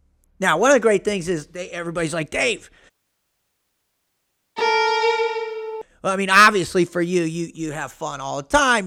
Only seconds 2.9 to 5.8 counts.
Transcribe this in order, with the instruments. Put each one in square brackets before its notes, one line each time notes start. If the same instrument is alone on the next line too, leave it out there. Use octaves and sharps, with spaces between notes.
[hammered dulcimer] A4 [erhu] A#4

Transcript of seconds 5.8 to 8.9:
Well, I mean, obviously for you, you you have fun all the time.